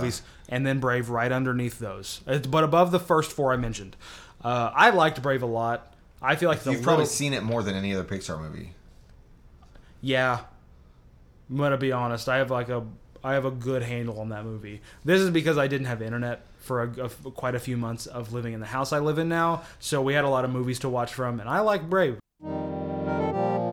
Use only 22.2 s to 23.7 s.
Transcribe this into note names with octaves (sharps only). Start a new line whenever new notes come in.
F2 D#3 G3 D#4
A#4
A4
A#2 F3 G3 G4